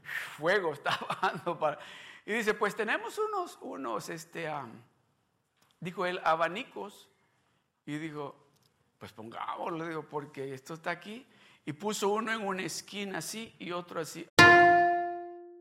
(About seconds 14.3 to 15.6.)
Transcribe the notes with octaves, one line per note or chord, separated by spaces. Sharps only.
F4